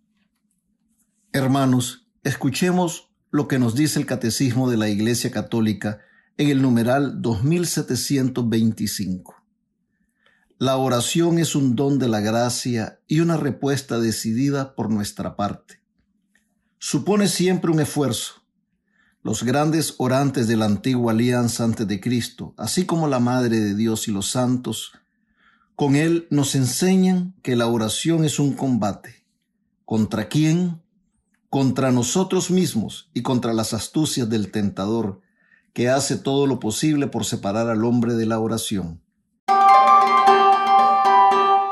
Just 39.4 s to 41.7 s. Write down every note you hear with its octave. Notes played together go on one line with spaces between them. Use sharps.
G4 G5
D6
C6
D5
D6
G4
C6
G5
G4 A5
G4
C6
D5
G4 B5
G4 A5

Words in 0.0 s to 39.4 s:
Hermanos, escuchemos lo que nos dice el Catecismo de la Iglesia Católica en el numeral 2725. La oración es un don de la gracia y una respuesta decidida por nuestra parte. Supone siempre un esfuerzo. Los grandes orantes de la antigua alianza antes de Cristo, así como la Madre de Dios y los santos, con él nos enseñan que la oración es un combate. ¿Contra quién? Contra nosotros mismos y contra las astucias del tentador, que hace todo lo posible por separar al hombre de la oración